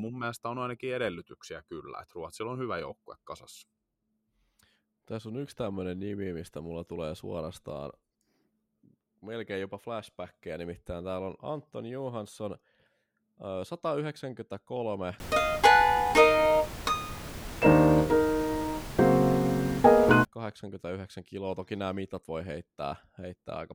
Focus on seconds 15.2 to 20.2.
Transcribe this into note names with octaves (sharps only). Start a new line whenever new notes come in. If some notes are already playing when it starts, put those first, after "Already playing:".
D#5 F5
G#4 B4 F#5 A5
D#4 A#4 D#5 F5
D#6
D#2 D4 D#4 A#4 C5 E7
D#4 A#4
C#3 F#3 A#3 C4 F#4 C5
A#3 B3 G#4 A#4 D#5 G#5
B2 A3 D#4 C6 F#6 D#7